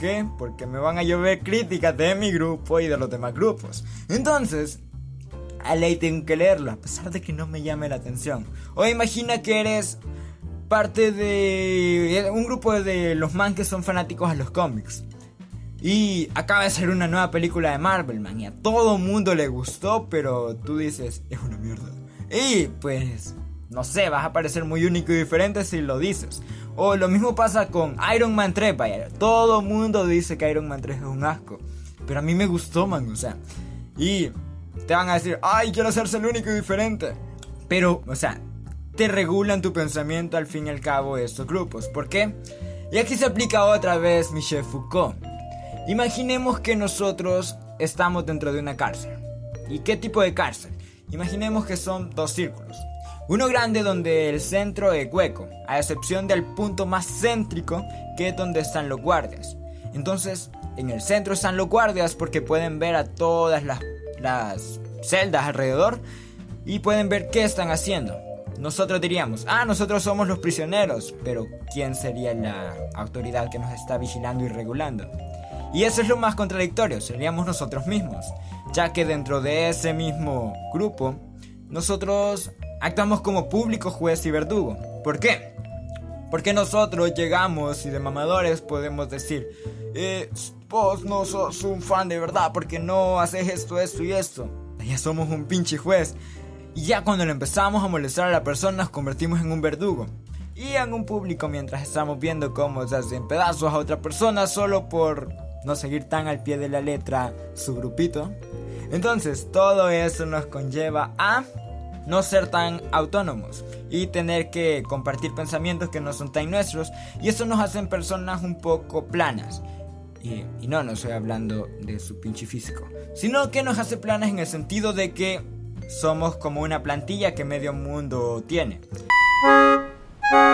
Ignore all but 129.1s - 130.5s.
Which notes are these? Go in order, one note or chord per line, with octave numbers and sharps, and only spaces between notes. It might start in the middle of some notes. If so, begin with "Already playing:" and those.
Already playing: B5
C#4 G#4
G#5
C#4 G#4 F#5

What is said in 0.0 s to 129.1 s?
qué? Porque me van a llover críticas de mi grupo y de los demás grupos. Entonces, a ley tengo que leerlo, a pesar de que no me llame la atención. O imagina que eres parte de un grupo de los man que son fanáticos a los cómics. Y acaba de salir una nueva película de Marvel, man, y a todo mundo le gustó, pero tú dices, es una mierda. Y pues, no sé, vas a parecer muy único y diferente si lo dices. O lo mismo pasa con Iron Man 3, vaya. Todo mundo dice que Iron Man 3 es un asco. Pero a mí me gustó, man, o sea. Y te van a decir, ay, quiero hacerse el único y diferente. Pero, o sea, te regulan tu pensamiento al fin y al cabo estos grupos. ¿Por qué? Y aquí se aplica otra vez Michel Foucault. Imaginemos que nosotros estamos dentro de una cárcel. ¿Y qué tipo de cárcel? Imaginemos que son dos círculos. Uno grande donde el centro es hueco, a excepción del punto más céntrico que es donde están los guardias. Entonces, en el centro están los guardias porque pueden ver a todas las, las celdas alrededor y pueden ver qué están haciendo. Nosotros diríamos, ah, nosotros somos los prisioneros, pero ¿quién sería la autoridad que nos está vigilando y regulando? Y eso es lo más contradictorio, seríamos nosotros mismos, ya que dentro de ese mismo grupo, nosotros actuamos como público, juez y verdugo. ¿Por qué? Porque nosotros llegamos y de mamadores podemos decir, eh, vos no sos un fan de verdad porque no haces esto, esto y esto. Ya somos un pinche juez. Y ya cuando le empezamos a molestar a la persona nos convertimos en un verdugo. Y en un público mientras estamos viendo cómo se hacen pedazos a otra persona solo por no seguir tan al pie de la letra su grupito. Entonces todo eso nos conlleva a no ser tan autónomos y tener que compartir pensamientos que no son tan nuestros y eso nos hacen personas un poco planas. Y, no, no estoy hablando de su pinche físico, sino que nos hace planas en el sentido de que somos como una plantilla que medio mundo tiene.